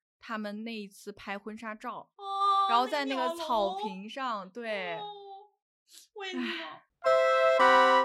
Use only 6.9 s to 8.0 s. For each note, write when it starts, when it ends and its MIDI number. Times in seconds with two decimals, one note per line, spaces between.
7.04 7.55 72
7.04 7.55 76
7.58 8.00 60
7.58 8.00 67
7.58 8.00 78
7.58 8.00 83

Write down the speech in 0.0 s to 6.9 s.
他们那一次拍婚纱照，哦，然后在那个草坪上，对，哦，为什么？